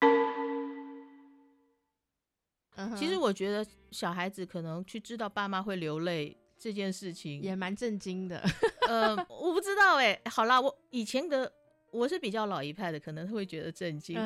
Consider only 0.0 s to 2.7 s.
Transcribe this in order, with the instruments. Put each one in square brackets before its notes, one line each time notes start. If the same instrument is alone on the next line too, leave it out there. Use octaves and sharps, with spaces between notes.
[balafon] C#4 A#4 A5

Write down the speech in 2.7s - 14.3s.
嗯，其实我觉得小孩子可能去知道爸妈会流泪这件事情也蛮震惊的。呃，我不知道哎。好啦，我以前的。我是比较老一派的，可能会觉得震惊，uh.